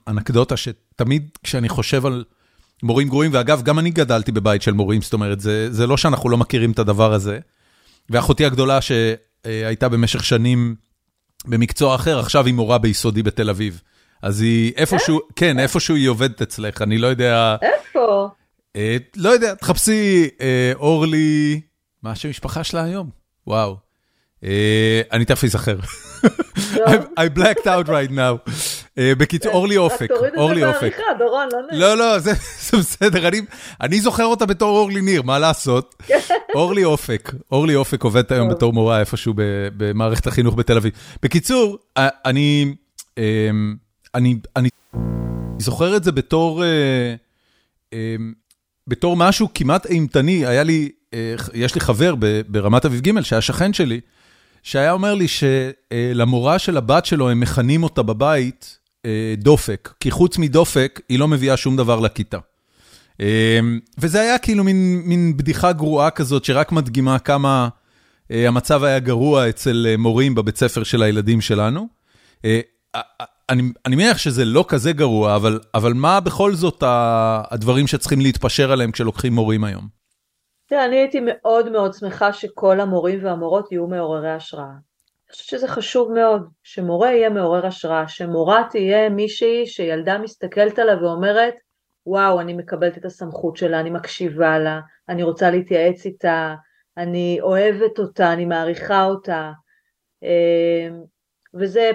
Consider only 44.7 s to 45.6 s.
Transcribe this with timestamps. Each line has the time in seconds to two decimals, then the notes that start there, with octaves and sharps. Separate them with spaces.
44.93 A#1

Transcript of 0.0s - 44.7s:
אנקדוטה שתמיד כשאני חושב על מורים גרועים, ואגב, גם אני גדלתי בבית של מורים, זאת אומרת, זה, זה לא שאנחנו לא מכירים את הדבר הזה. ואחותי הגדולה שהייתה במשך שנים במקצוע אחר, עכשיו היא מורה ביסודי בתל אביב. אז היא איפשהו, כן, איפשהו היא עובדת אצלך, אני לא יודע... איפה? אה, לא יודע, תחפשי אה, אורלי, מה השם משפחה שלה היום? וואו. אה, אני תכף אזכר. I blacked out right now. בקיצור, אורלי אופק, אורלי אופק. רק תוריד את זה בעריכה, דורון, לא לא, לא, זה בסדר, אני זוכר אותה בתור אורלי ניר, מה לעשות? אורלי אופק, אורלי אופק עובדת היום בתור מורה איפשהו במערכת החינוך בתל אביב. בקיצור, אני